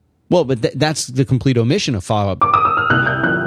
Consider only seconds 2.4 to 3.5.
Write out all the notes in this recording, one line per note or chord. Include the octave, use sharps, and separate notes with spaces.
D6
D#6
E6
F6
C2 F#6
G6
F3 F#6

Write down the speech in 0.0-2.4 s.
Well, but th- that's the complete omission of follow up.